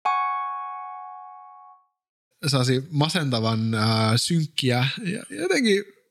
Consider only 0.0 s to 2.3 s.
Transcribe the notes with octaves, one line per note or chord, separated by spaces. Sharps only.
F#5 G#5 C#6